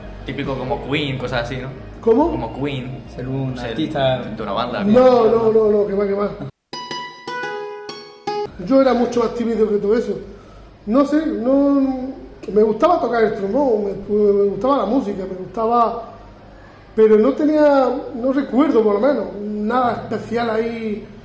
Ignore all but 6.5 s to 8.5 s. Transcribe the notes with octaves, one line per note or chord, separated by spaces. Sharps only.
B5
B5
B4
G#4
C#6
G#4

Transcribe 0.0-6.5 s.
Típico como Queen, cosas así, ¿no? ¿Cómo? Como Queen. Ser un Ser artista. De una banda. No, no, no, no, que va, que va.